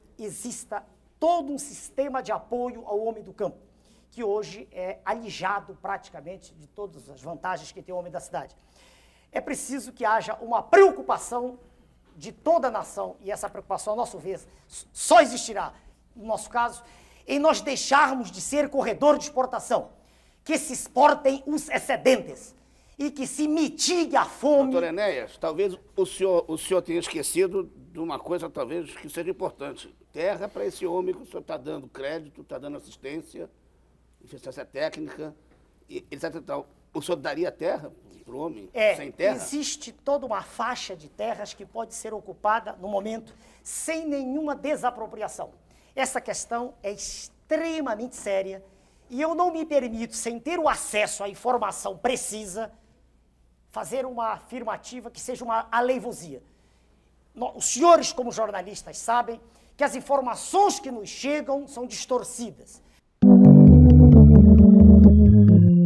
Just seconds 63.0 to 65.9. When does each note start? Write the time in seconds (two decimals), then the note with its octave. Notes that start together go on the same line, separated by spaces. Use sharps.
63.22 G3 B3
63.45 D3
63.67 D#2
63.90 D3
64.12 D#2 A3
64.36 G3
64.58 G3
64.80 D#2
65.04 G#3
65.26 G#2
65.48 F3